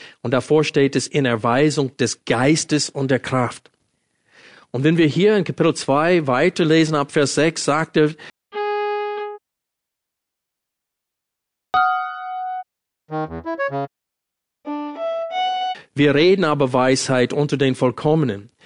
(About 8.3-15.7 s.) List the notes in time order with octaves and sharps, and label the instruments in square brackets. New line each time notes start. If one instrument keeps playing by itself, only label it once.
[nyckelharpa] G#4
[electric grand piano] F#5 [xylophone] D#6 F6
[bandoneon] D#3
E2
E4
C#5
C#3
[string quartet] D4
E5
F#5